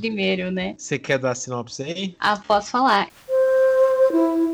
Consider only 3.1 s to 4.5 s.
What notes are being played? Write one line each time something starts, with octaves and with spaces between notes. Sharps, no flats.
C5
E4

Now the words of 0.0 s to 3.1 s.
primeiro, né? Você quer dar a sinopse aí? Ah, posso falar.